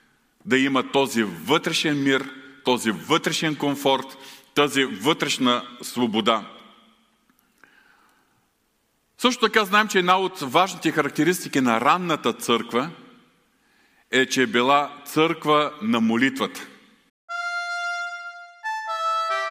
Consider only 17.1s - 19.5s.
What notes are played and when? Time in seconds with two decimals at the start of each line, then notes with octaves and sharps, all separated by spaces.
17.30 F5
18.64 A5
18.88 E5
19.30 G4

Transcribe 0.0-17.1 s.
Да има този вътрешен мир, този вътрешен комфорт, тази вътрешна свобода. Също така знаем, че една от важните характеристики на ранната църква– е, че е била църква на молитвата.